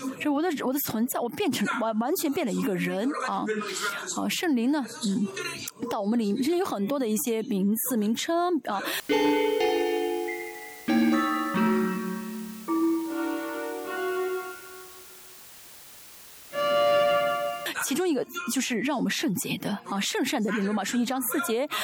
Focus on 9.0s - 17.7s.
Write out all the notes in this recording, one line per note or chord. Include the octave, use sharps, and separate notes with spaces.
D4 G#4 A4 B4 G#5 A5
F4 A4 F#5 G#5 C7 F7
B6 C7
A#3 D#4 E4 C#5 G5
C#5 C#6 D#6 E6 A6 B6
F#3 A3 F#4
E4 G#4
D4 F#4 A#4
F#4 F5
D5 F5